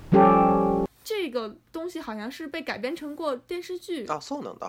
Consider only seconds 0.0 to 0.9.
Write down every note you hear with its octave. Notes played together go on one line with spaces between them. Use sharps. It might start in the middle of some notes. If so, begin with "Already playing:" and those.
F3 G3 C#4 G4 A4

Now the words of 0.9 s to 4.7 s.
这个东西好像是被改编成过电视剧。啊，能的。